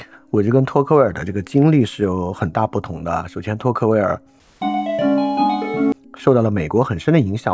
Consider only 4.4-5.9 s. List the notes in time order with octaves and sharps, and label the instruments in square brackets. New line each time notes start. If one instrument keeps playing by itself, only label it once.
[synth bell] G#3 D4 F#5
F#5
E5
D3 G#3 C#4 D5
G#5
G#3 B3 D4 G#5
F#5
A4
D3 A3 C#4